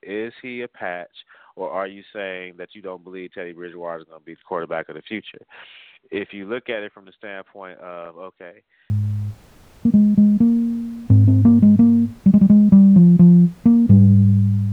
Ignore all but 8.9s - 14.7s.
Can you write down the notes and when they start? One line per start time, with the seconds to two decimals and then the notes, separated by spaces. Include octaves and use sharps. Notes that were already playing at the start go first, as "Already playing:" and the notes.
Already playing: G#2
9.85 A#3
9.94 G#3
10.17 G#3
10.40 A#3
11.10 G#2 C4
11.28 C4
11.45 A#3
11.62 G#3
11.79 A#3
12.26 G3
12.34 G#3
12.41 G3
12.50 G#3
12.72 G3
12.96 F3
13.19 F3
13.65 A#3
13.89 G#2 G3